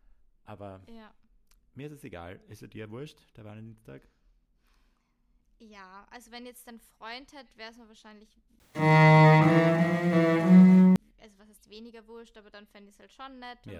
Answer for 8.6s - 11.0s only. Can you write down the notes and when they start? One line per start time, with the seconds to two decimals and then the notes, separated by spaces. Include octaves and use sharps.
8.78 D#3
9.45 E3
9.79 F3
10.12 E3
10.45 F#3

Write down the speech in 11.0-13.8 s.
also was heißt weniger wurscht, aber dann fände ich es halt schon nett, wenn ja.